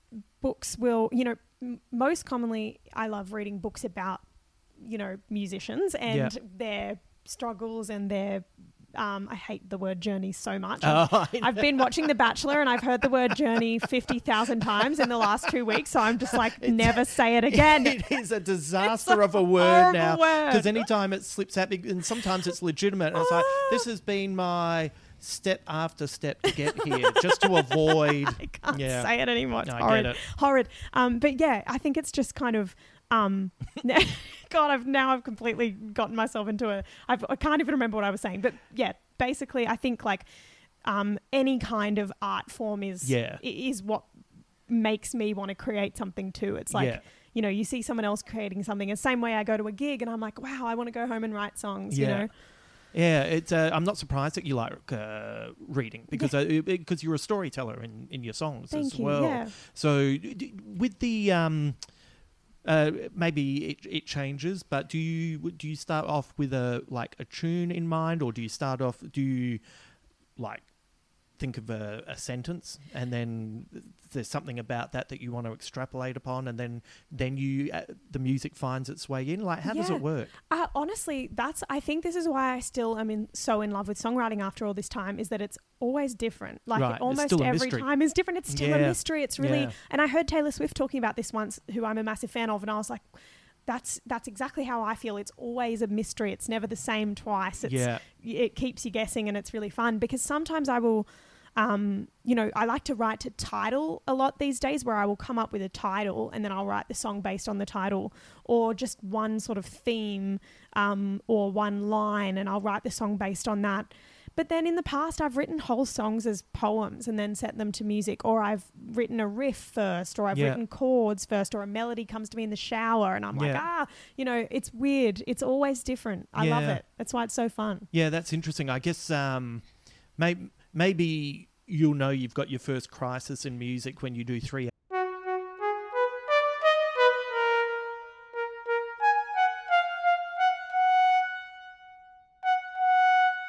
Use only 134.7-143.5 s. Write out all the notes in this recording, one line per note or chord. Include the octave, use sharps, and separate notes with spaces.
F#4
F#4
G#4
B4
D5
D#5
B4
A#4
A#4
A#4
G#5
F#5
F5
F5
F#5
F#5
F#5
F#5